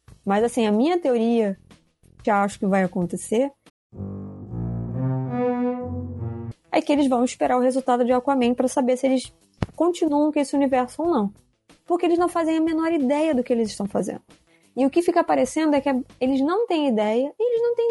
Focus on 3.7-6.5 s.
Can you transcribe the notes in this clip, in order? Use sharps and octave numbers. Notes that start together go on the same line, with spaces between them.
G1
A#1
C3
B3
F#1
A#2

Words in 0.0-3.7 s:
Mas assim, a minha teoria que acho que vai acontecer